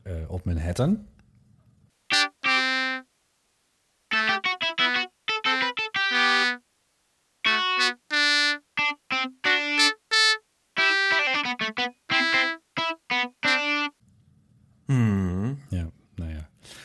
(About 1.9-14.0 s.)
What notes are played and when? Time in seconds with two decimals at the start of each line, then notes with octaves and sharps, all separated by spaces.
2.12 D4 G4
2.46 C4 G4
4.13 A3 A4
4.29 G4
4.46 F#4
4.63 E4
4.79 B3 E4
4.96 F#4
5.30 A4
5.46 C4 A4
5.62 B4
5.79 A4
5.96 G4
6.12 B3
7.46 A3 F#4
7.79 B3
8.12 D4
8.79 D4
9.12 C4
9.45 D4 F#4
9.79 A4
10.12 A4
10.78 E4 G4
11.12 E4
11.19 D4
11.27 C4
11.34 D4
11.45 B3
11.61 A3
11.78 B3
12.11 C4 E4
12.34 C4
12.78 E4
13.11 B3
13.45 C4 D4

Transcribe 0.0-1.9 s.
eh, op Manhattan.